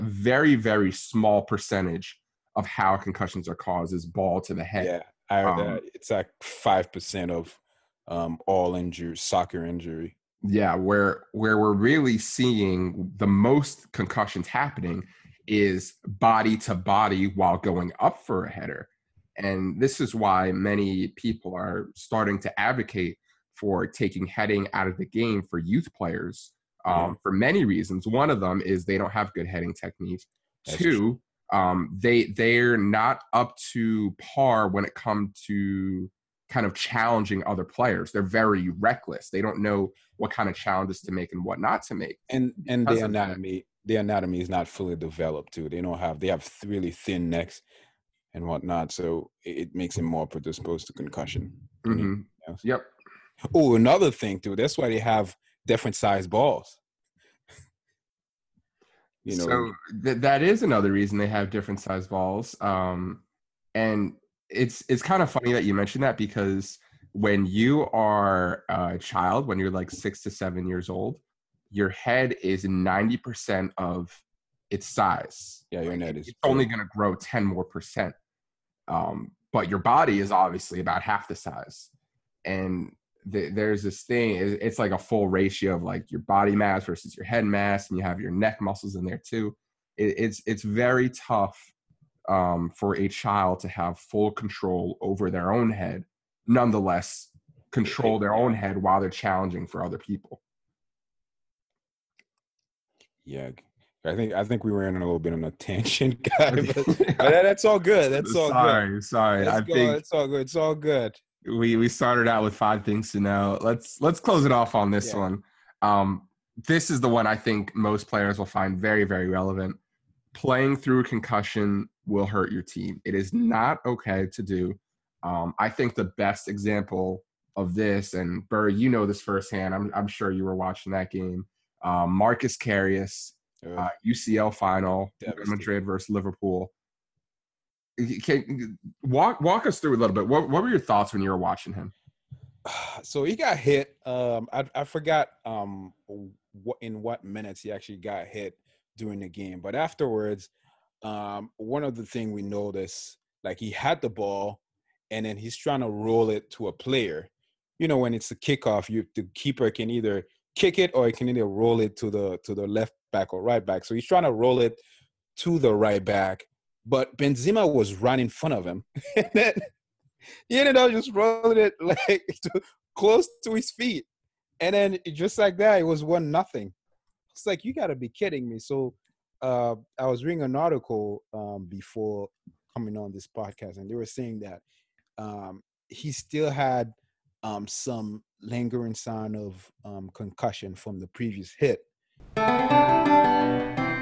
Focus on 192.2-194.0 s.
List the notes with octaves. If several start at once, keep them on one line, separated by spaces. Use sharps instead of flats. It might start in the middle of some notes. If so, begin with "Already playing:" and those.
A3
B3
C4
C3 D4
G3 E4
G3 D4
G3 B3
B2
B2
E3 C4